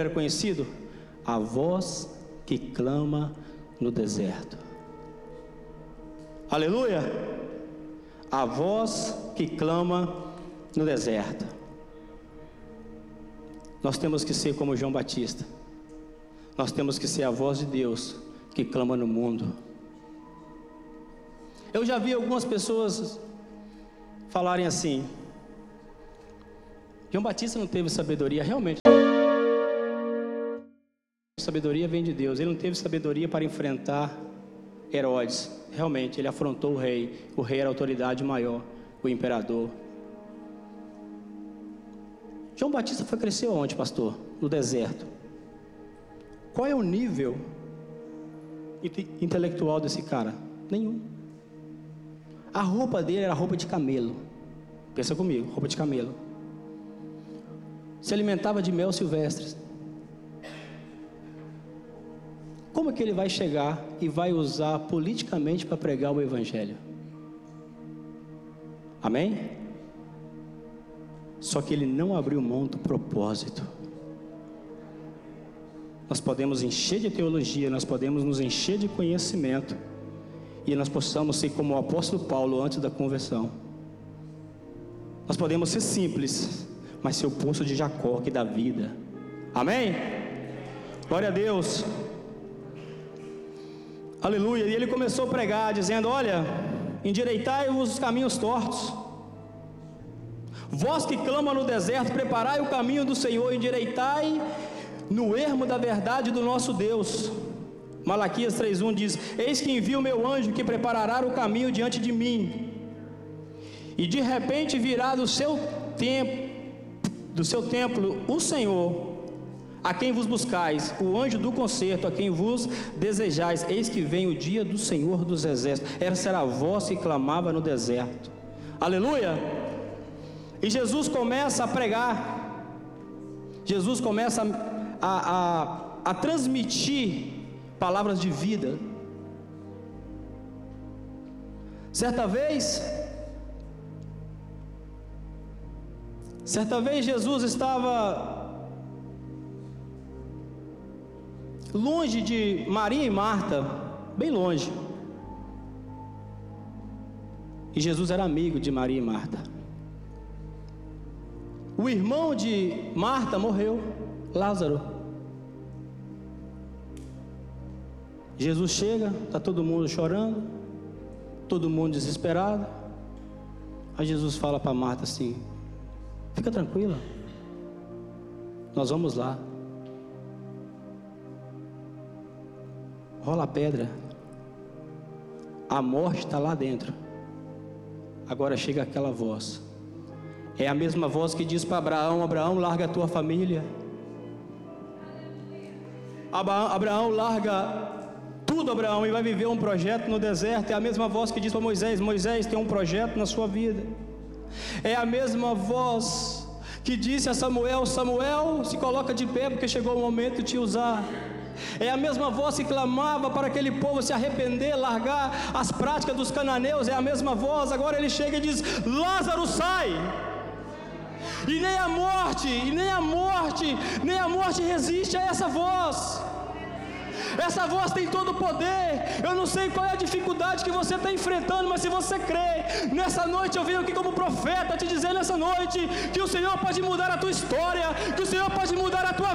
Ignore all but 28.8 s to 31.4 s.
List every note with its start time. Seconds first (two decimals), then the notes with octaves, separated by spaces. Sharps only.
28.85 A#3 C#4 C#5 D5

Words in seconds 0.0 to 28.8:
era conhecido? A voz que clama no deserto. Aleluia! A voz que clama no deserto. Nós temos que ser como João Batista. Nós temos que ser a voz de Deus que clama no mundo. Eu já vi algumas pessoas falarem assim: João Batista não teve sabedoria, realmente